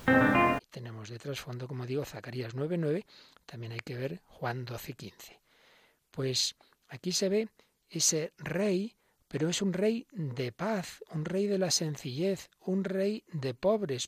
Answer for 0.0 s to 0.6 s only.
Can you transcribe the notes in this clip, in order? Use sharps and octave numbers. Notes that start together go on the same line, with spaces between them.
F1 E2 B2 G#3 C4
D4
F4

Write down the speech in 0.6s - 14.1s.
Y tenemos de trasfondo, como digo, Zacarías 9.9. También hay que ver Juan 12.15. Pues aquí se ve ese rey, pero es un rey de paz, un rey de la sencillez, un rey de pobres,